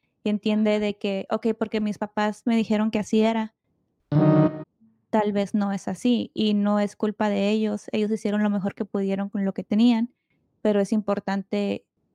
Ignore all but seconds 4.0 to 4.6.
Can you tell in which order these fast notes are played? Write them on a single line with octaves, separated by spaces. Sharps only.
D3 D#3 F#3 D#4